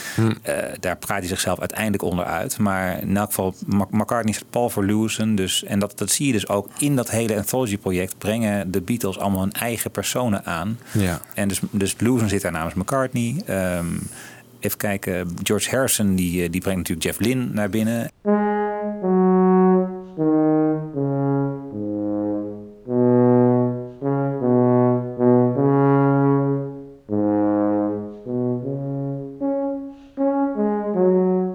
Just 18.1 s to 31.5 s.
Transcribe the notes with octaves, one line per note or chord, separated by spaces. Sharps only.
G#3
F#3
D#3
C#3
G#2
B2
C#3
B2
B2
C#3
G#2
B2
C#3
C#4
C#4
G#3
F#3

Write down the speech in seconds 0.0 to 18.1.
Eh, daar praat hij zichzelf uiteindelijk onder uit. Maar in elk geval, McCartney is Paul voor Lewison. Dus, en dat, dat zie je dus ook in dat hele anthology-project. Brengen de Beatles allemaal hun eigen personen aan. Ja. En dus, dus Lewison zit daar namens McCartney. Ehm, even kijken, George Harrison die, eh, die brengt natuurlijk Jeff Lynne naar binnen.